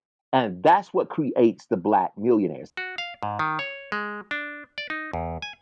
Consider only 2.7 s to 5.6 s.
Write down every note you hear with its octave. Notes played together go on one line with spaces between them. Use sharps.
F#4
F5
G#2
D#3
C#5
G#3
D4
D5
D#4
E2
G#5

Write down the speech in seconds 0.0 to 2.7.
and that's what creates the black millionaires.